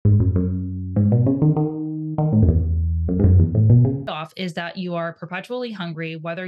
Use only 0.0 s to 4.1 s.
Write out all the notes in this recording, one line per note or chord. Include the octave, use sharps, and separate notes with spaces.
G#2
F#2
F#2
G#2
B2
C#3
D#3
D#3
D#3
A2
F#2
E2
F#2
G#2
F#2
E2
A2
B2
C#3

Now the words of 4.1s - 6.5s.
off is that you are perpetually hungry, whether